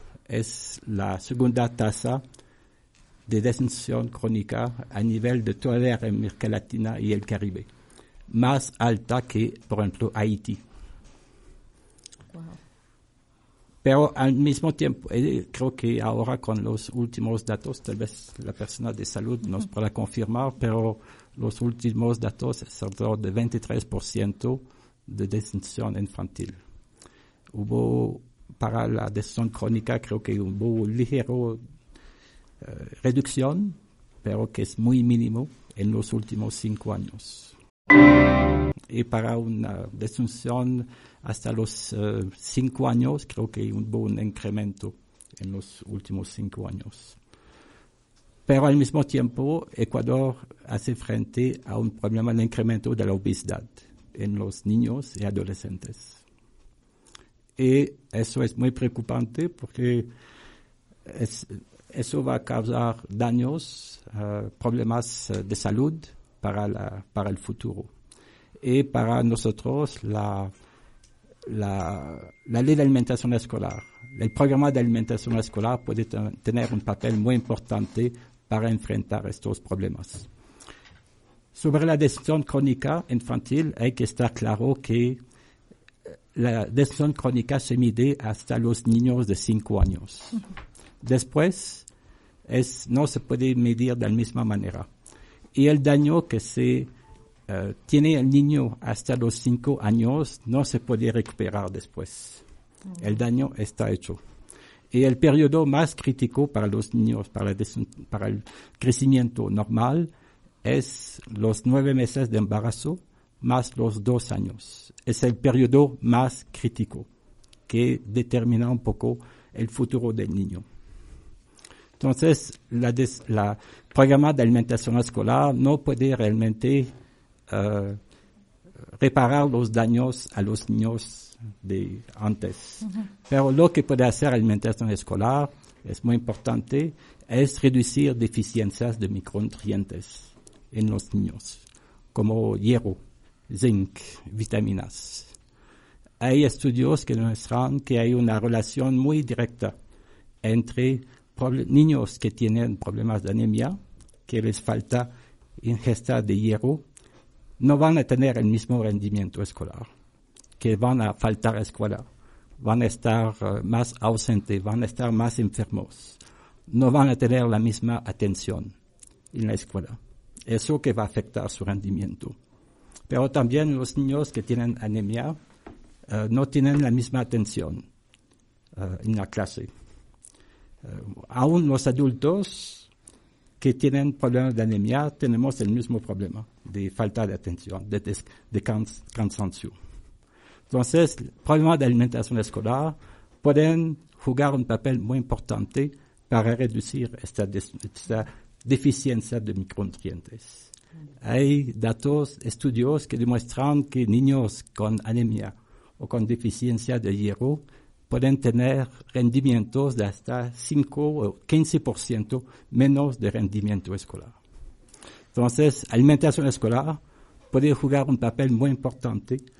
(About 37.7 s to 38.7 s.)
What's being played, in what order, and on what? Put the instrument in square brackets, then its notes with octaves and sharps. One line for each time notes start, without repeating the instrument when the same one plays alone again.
[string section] D2 C3 G3 C4 F4 [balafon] D4